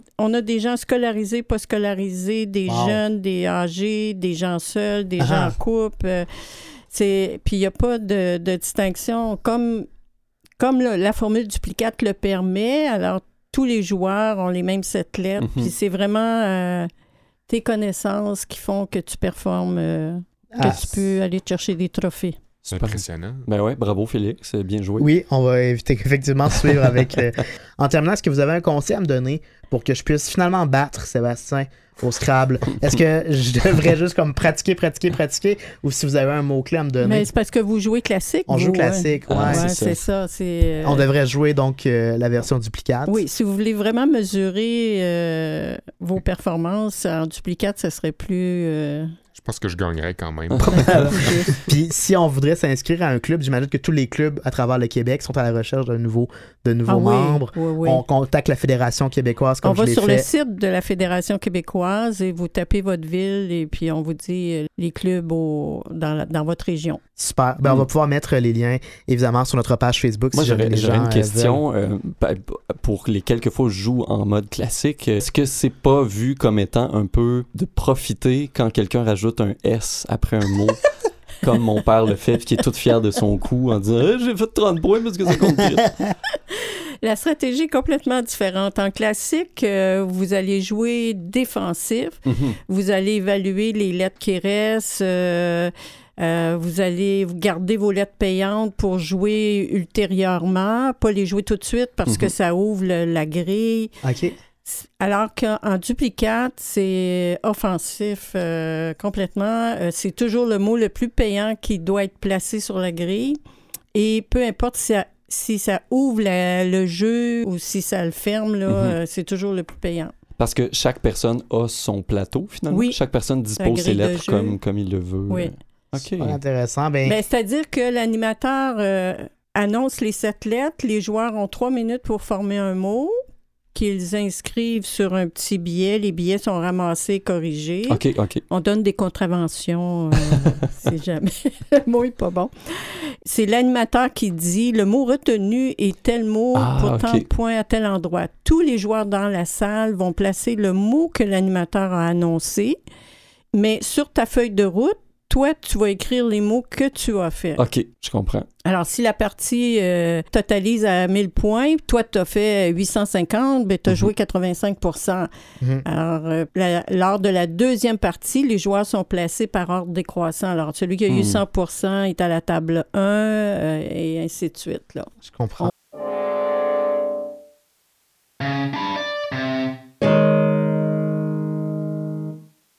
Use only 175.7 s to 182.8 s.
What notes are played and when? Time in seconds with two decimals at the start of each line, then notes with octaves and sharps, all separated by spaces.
175.95 D2 D3 G#3 C4 D5
178.41 C#3
178.74 D4 B5
178.96 D5
179.32 C3
180.02 D#3 G#3 C#5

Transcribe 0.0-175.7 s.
On a des gens scolarisés, pas scolarisés, des Wow. jeunes, des âgés, des gens seuls, des Ah. gens en couple. euh, c'est puis il n'y a pas de, de distinction comme comme le- la formule duplicate le permet. Alors tous les joueurs ont les mêmes sept lettres. Mhm. Puis c'est vraiment euh, tes connaissances qui font que tu performes, euh, que Ah, tu peux aller te chercher des trophées. C'est Super. impressionnant. Ben ouais, bravo Félix, bien joué. Oui, on va éviter effectivement suivre avec. euh, En terminant, est-ce que vous avez un conseil à me donner pour que je puisse finalement battre Sébastien au Scrabble? Est-ce que je devrais juste comme pratiquer, pratiquer, pratiquer? Ou si vous avez un mot-clé à me donner? Mais c'est parce que vous jouez classique. On vous, joue classique, ouais. Ah, Ouais, c'est ça. c'est ça. euh, On devrait jouer donc euh, la version duplicate. Oui, si vous voulez vraiment mesurer euh, vos performances en duplicate, ça serait plus. Je pense que je gagnerais quand même. juste. Puis si on voudrait s'inscrire à un club, j'imagine que tous les clubs à travers le Québec sont à la recherche de nouveaux, de nouveaux Ah membres. oui, oui. On contacte la Fédération québécoise comme On je va sur fait. le site de la Fédération québécoise et vous tapez votre ville et puis on vous dit euh, les clubs au- dans, la- dans votre région. Super. Ben, On Mm. va pouvoir mettre les liens, évidemment, sur notre page Facebook. Moi, si j'aurais une euh, question. euh, pour les quelques fois où je joue en mode classique, est-ce que c'est pas vu comme étant un peu de profiter quand quelqu'un rajoute un S après un mot? Comme mon père le fait, puis qui est tout fier de son coup en disant Eh, J'ai fait 30 points parce que ça compte plus. La stratégie est complètement différente. En classique, euh, vous allez jouer défensif. Mhm. Vous allez évaluer les lettres qui restent. euh, euh, vous allez vous garder vos lettres payantes pour jouer ultérieurement, pas les jouer tout de suite parce que Mhm. ça ouvre le- la grille. OK. Alors qu'en duplicate, c'est offensif euh, complètement. Euh, c'est toujours le mot le plus payant qui doit être placé sur la grille. Et peu importe si ça, si ça ouvre la- le jeu ou si ça le ferme, là, Mhm. euh, c'est toujours le plus payant. Parce que chaque personne a son plateau, finalement. Oui. Chaque personne dispose ses lettres comme, comme il le veut. Oui. OK. Super intéressant. Ben, Ben, C'est-à-dire que l'animateur euh, annonce les sept lettres. Les joueurs ont trois minutes pour former un mot qu'ils inscrivent sur un petit billet. Les billets sont ramassés, corrigés. OK, OK. On donne des contraventions euh, si jamais le mot est pas bon. C'est l'animateur qui dit le mot retenu est tel mot Ah, pour tant de points à tel endroit. Tous les joueurs dans la salle vont placer le mot que l'animateur a annoncé, mais sur ta feuille de route, toi, tu vas écrire les mots que tu as fait. OK, je comprends. Alors, si la partie euh, totalise à 1000 points, toi, tu as fait 850, ben, tu as Mhm. joué 85 Mhm. Alors, euh, la- lors de la deuxième partie, les joueurs sont placés par ordre décroissant. Alors, celui qui a eu Mhm. 100% est à la table 1 euh, et ainsi de suite. Là. je comprends.